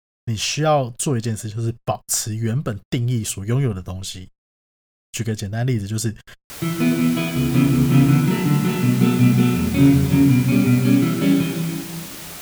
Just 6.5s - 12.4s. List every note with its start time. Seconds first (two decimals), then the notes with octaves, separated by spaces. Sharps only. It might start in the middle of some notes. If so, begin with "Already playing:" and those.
6.62 E3
6.80 B3 E4
6.99 E3
7.17 B3 E4
7.35 C#2
7.54 C#3 E3 B3
7.72 C#2
7.91 C#3 E3 B3
8.09 D3
8.27 F#3 A3
8.46 D3
8.65 F#3 A3
8.82 B2
9.01 F#3 A3
9.19 B2
9.38 F#3 A3
9.56 E2
9.74 C#3 F#3 C#4
9.92 E2
10.11 C#3 F#3 C#4
10.29 B2
10.48 G3 C#4
10.66 B2
10.85 G3 C#4
11.02 E3
11.21 G3 C#4
11.40 E3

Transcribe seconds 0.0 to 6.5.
你需要做一件事，就是保持原本定义所拥有的东西。举个简单例子，就是